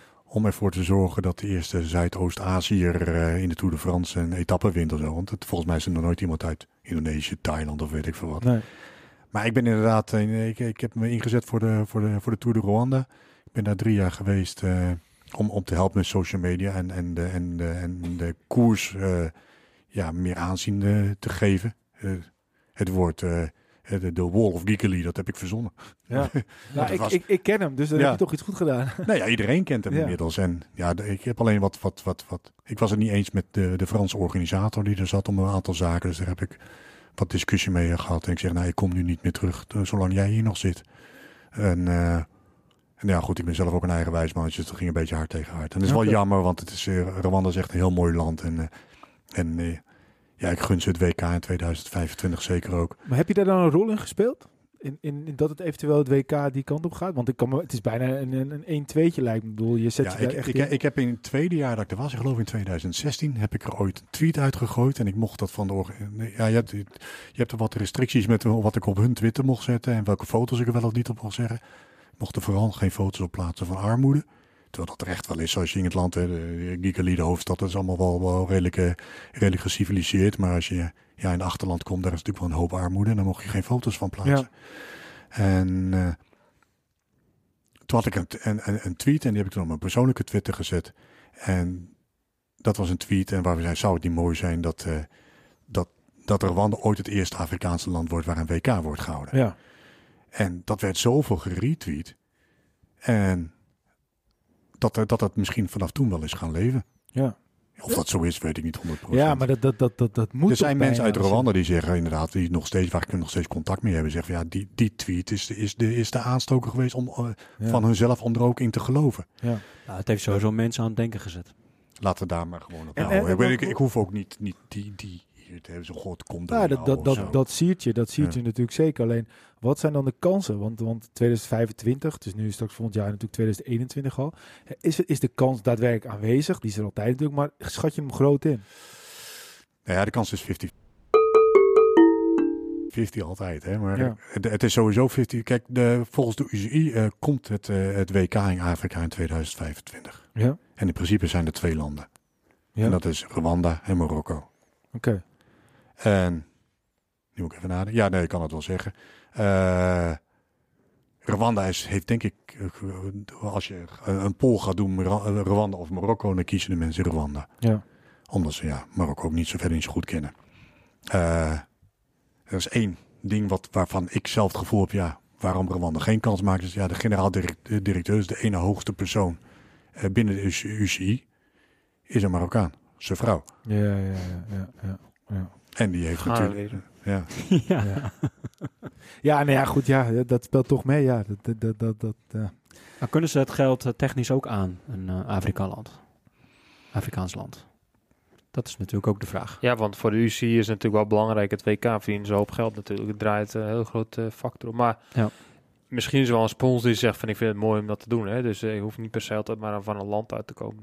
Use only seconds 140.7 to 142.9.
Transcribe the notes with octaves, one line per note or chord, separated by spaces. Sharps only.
A4
A4
G4
A4
E4
D4